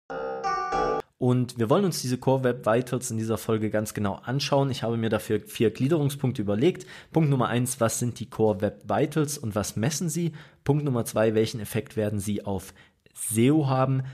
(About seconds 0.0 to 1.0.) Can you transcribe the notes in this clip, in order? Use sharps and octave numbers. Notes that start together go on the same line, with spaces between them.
C2
F#4 G4
B1 D3 G4 E5 G#5